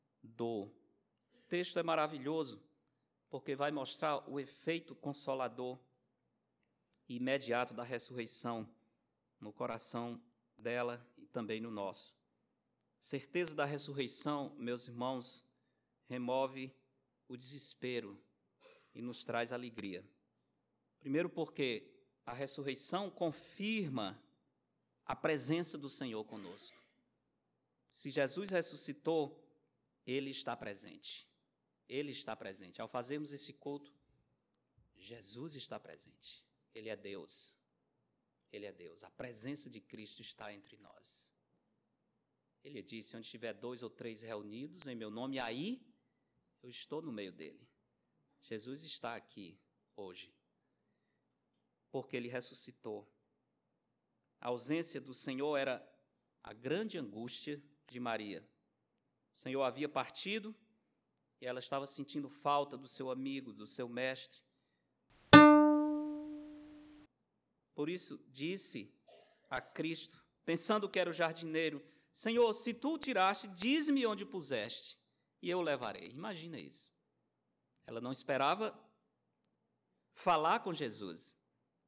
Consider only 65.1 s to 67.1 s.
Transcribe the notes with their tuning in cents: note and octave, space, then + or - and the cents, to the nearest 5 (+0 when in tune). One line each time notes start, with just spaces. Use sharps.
D4 +35